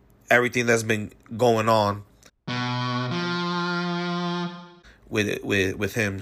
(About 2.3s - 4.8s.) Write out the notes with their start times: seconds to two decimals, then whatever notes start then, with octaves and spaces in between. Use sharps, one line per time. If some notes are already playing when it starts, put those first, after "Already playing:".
2.49 B2
3.11 F3